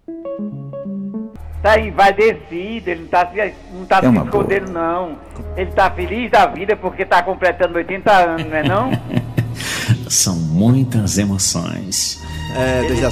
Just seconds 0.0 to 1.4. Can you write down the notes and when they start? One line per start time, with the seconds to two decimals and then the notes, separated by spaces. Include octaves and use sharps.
0.08 E4
0.25 C#5
0.39 G#3
0.52 C#3
0.73 C#5
0.85 G3
1.14 A3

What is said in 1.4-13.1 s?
tá envaidecido, ele não tá se, não tá se uma escondendo não. Ele tá feliz da vida porque tá completando 80 anos, não é não? São muitas emoções. É, Ele Dejaci.